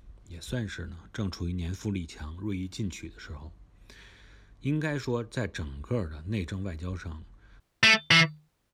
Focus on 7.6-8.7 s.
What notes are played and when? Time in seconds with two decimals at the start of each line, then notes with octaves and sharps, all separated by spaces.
7.83 A3
8.11 E3